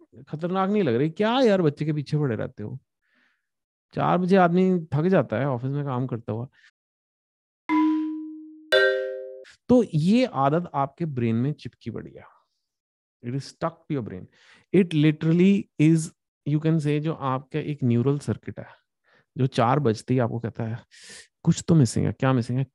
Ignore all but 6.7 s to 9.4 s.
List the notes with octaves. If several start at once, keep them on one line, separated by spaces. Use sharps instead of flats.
D#4
G4 C5 D#5 G6